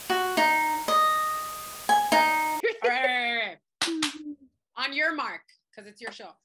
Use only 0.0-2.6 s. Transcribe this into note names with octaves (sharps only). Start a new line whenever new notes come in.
F#4
D#4
D#5
G#5
D#4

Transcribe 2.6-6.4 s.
All right, all right, all right. On your mark, because it's your show.